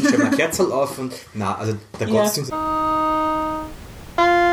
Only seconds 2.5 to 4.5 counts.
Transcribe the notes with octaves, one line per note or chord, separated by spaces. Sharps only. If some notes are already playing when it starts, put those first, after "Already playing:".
D#4
F4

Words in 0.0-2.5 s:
stellen wir Kerzel auf. Und, na, also der Ja. Gottesdienst